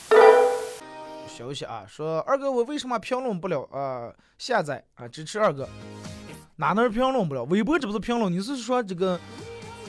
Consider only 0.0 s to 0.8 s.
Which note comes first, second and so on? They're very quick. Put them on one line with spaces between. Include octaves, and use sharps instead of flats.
A4 B4 G5